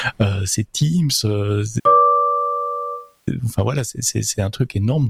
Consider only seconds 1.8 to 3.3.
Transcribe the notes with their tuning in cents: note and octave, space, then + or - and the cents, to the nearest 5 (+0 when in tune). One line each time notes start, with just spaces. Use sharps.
B4 -35 D5 -45 D6 +0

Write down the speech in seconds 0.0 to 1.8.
euh, c'est Teams, euh,